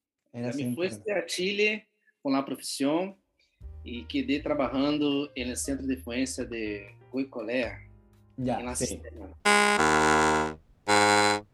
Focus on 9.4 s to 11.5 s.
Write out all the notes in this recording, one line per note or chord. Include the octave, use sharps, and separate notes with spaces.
G#3
D#2
G#2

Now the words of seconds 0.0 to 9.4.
Eras Me fui a Chile com a profissão e quedei trabalhando no centro de influência de Goicolea, Ya, em la sí, cisterna.